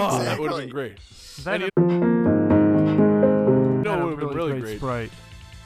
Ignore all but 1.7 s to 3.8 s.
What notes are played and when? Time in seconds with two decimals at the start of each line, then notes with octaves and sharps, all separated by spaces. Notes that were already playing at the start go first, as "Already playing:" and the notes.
1.77 F3
2.02 A#3
2.26 G#2
2.50 G#2
2.74 D#3
2.98 G#3
3.23 C4
3.47 C3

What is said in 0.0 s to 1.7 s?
cool. that would have been Exactly. great. Venom you